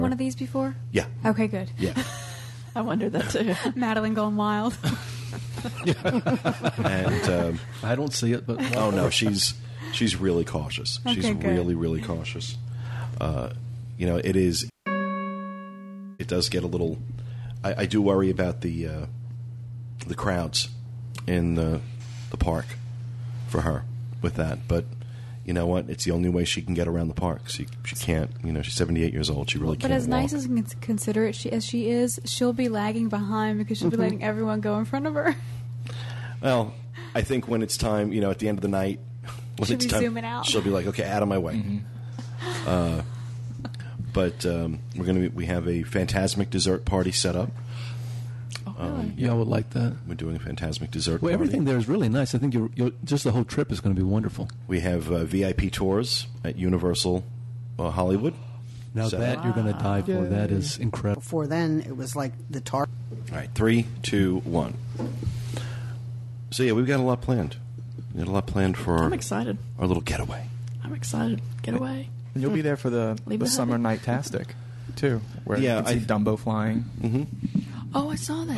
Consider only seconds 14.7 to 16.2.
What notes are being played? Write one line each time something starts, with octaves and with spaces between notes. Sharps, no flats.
G3 C#5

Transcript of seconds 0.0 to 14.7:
one of these before? Yeah, Okay, good. yeah. I wonder that too. Madeline going wild. and um, I don't see it, but oh no, she's she's really cautious. she's good. really really cautious. Uh, you know, it is.